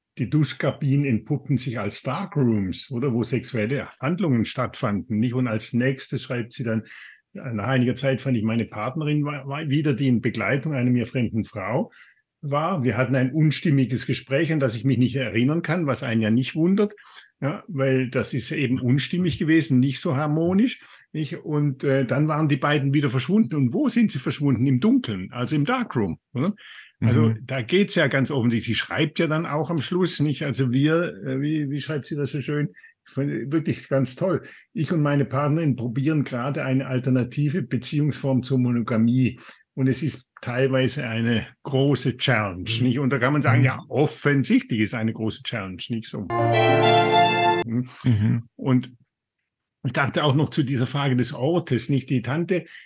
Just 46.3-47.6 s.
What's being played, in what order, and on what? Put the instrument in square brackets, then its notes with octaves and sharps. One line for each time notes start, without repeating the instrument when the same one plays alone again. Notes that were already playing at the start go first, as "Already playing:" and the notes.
Already playing: [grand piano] A#2 F4
D4
[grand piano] A3 [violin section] E5 G5
[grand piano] D3
[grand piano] A3 [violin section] F5 A5
[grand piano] F3
[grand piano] A3 [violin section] F5 A5
[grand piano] A3
F3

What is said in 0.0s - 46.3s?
die Duschkabinen entpuppen sich als Darkrooms, oder? Wo sexuelle Handlungen stattfanden, nicht? Und als nächstes schreibt sie dann, nach einiger Zeit fand ich meine Partnerin wieder, die in Begleitung einer mir fremden Frau war. Wir hatten ein unstimmiges Gespräch, an das ich mich nicht erinnern kann, was einen ja nicht wundert, ja, weil das ist eben unstimmig gewesen, nicht so harmonisch. Nicht? Und äh, dann waren die beiden wieder verschwunden. Und wo sind sie verschwunden? Im Dunkeln, also im Darkroom. Oder? Also Mhm. da geht's ja ganz offensichtlich. Sie schreibt ja dann auch am Schluss nicht. Also wir, äh, wie, wie schreibt sie das so schön? Wirklich ganz toll. Ich und meine Partnerin probieren gerade eine alternative Beziehungsform zur Monogamie. Und es ist teilweise eine große Challenge, Mhm. nicht? Und da kann man sagen, Mhm. ja, offensichtlich ist eine große Challenge, nicht so.